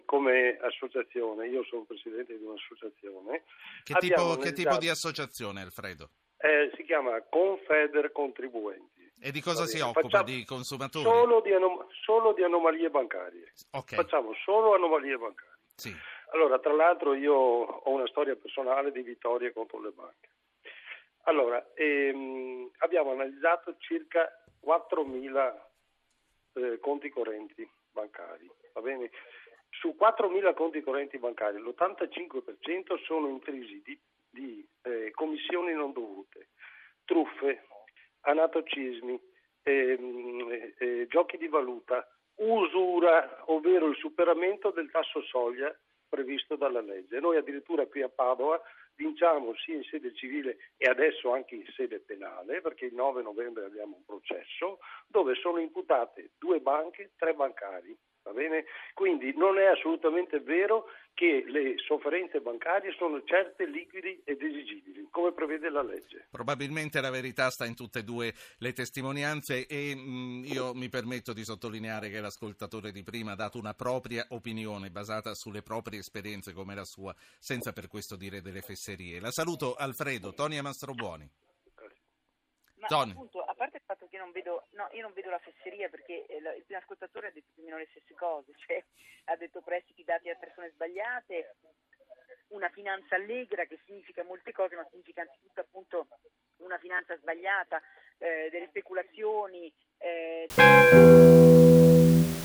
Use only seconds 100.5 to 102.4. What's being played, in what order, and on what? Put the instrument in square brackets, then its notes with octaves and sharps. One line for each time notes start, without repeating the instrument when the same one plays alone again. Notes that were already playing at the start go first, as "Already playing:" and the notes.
[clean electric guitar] C#2 C5 G#5 [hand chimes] B4 G6 D7
[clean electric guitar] E2 [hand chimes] G4 B4